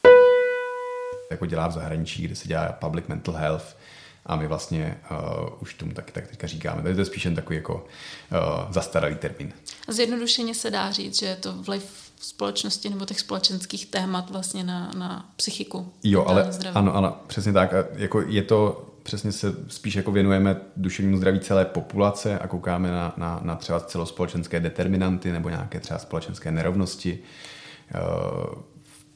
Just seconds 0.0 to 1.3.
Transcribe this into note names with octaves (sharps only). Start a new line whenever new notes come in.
B4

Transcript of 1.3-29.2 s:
jako dělá v zahraničí, kde se dělá public mental health, a my vlastně uh, už tomu taky tak teďka říkáme. Takže to je spíš jen takový jako uh, zastaralý termín. Zjednodušeně se dá říct, že je to vliv společnosti nebo těch společenských témat vlastně na, na psychiku. Jo, ale zdraví. ano, ano, přesně tak. A jako je to, přesně se spíš jako věnujeme duševnímu zdraví celé populace a koukáme na, na, na třeba celospolečenské determinanty nebo nějaké třeba společenské nerovnosti. Uh,